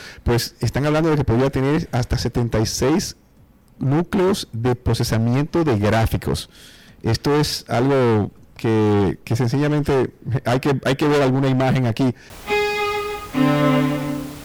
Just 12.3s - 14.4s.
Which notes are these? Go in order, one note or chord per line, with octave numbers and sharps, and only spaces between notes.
G#4
D3 C4 D4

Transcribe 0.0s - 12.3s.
pues están hablando de que podría tener hasta 76 núcleos de procesamiento de gráficos. Esto es algo que, que sencillamente hay que, hay que ver alguna imagen aquí.